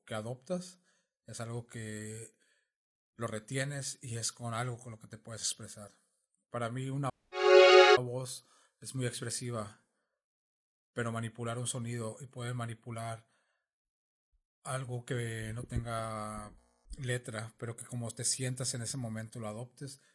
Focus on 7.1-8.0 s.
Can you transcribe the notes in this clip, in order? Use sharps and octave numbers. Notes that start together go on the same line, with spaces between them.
F#4 G#4 C#5 F#5 D#6 F6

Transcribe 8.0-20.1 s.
voz es muy expresiva, pero manipular un sonido y poder manipular algo que no tenga letra, pero que como te sientas en ese momento lo adoptes,